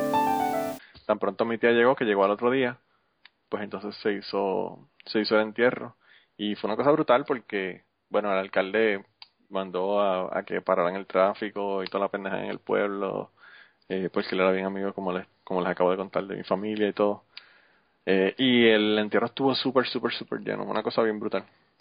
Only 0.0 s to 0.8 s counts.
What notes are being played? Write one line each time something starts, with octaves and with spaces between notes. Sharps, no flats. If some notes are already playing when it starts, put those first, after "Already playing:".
Already playing: D3 A3 C4 D5
A5
G5
F#5
E5